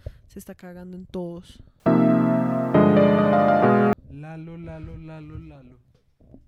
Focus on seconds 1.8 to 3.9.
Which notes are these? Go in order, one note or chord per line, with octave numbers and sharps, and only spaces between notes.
C3 F3 A#3 D#4 E5
G2 D3 F3 G#3 D#5
D5
D#5
F5
F5
B2 G#3 B3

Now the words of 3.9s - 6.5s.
Lalo, Lalo, Lalo, Lalo.